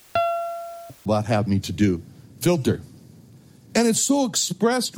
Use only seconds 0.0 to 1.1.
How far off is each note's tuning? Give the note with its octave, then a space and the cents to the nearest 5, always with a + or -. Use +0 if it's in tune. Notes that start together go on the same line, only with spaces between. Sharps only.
F5 -45